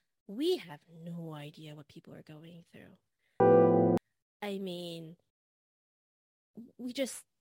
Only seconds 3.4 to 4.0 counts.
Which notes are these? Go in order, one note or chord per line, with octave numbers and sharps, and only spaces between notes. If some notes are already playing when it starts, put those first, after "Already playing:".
Already playing: A2 F3 B3 G4 B4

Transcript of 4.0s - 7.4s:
I mean we just